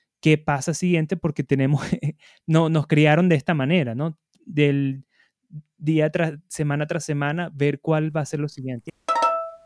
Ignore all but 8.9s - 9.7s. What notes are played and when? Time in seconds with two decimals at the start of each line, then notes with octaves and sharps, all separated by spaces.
9.09 E5
9.15 A#5
9.22 E5